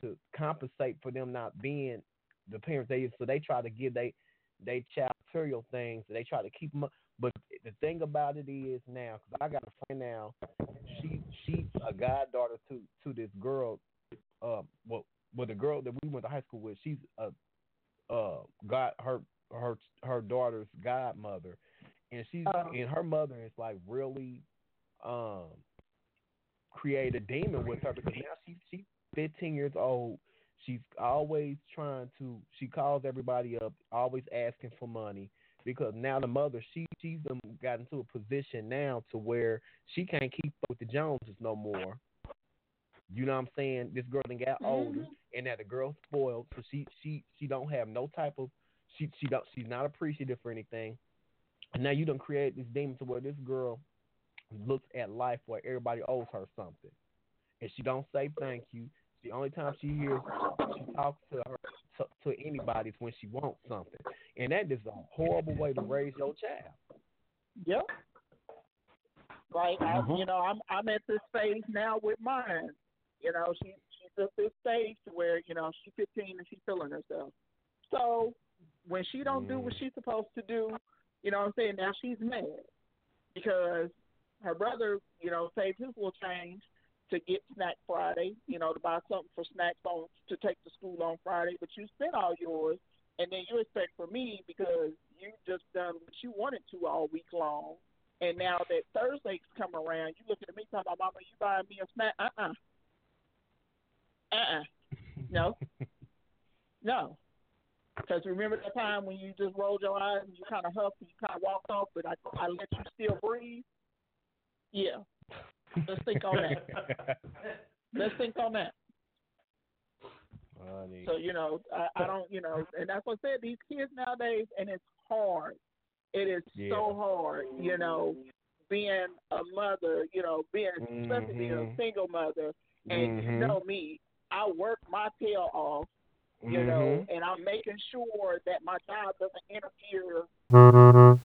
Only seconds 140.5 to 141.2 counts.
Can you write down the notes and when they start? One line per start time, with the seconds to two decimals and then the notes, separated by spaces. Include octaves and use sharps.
140.51 B2
140.72 B2
140.92 B2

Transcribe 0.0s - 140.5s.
to compensate for them not being the parents they. So they try to give they they child material things. They try to keep them. Up. But the thing about it is now, because I got a friend now, she she's a goddaughter to to this girl uh, well, well, the girl that we went to high school with, she's a, uh, God, her, her, her daughter's godmother, and she's Oh. and her mother is like really, um, create a demon with her because now she's she's 15 years old. She's always trying to. She calls everybody up, always asking for money because now the mother she she's done got into a position now to where she can't keep up with the Joneses no more. You know what I'm saying? This girl done got older, and now the girl's spoiled, so she she she don't have no type of she she don't she's not appreciative for anything. And now you done create this demon to where this girl looks at life where everybody owes her something, and she don't say thank you. The only time she hears she talks to her to, to anybody is when she wants something, and that is a horrible way to raise your child. Yep. Like I, Mhm. you know, I'm I'm at this phase now with mine. You know, she she's at this stage to where you know she's 15 and she's feeling herself. So when she don't do what she's supposed to do, you know what I'm saying? Now she's mad because her brother, you know, saved his little change to get Snack Friday, you know, to buy something for snacks on to take to school on Friday, but you spent all yours and then you expect for me because you just done what you wanted to all week long. And now that Thursday's come around, you looking at me talking about, Mama, you buying me a snack? Uh uh-uh. uh. No. no. Because remember that time when you just rolled your eyes and you kind of huffed and you kind of walked off, but I, I let you still breathe? Yeah. Let's think on that. Let's think on that. Funny. So you know, I, I don't, you know, and that's what I said. These kids nowadays, and it's hard. It is Yeah. so hard, you know, being a mother, you know, being especially being a Mhm. single mother, and you Mhm. know me, I work my tail off, you know, Mhm. and I'm making sure that my job doesn't interfere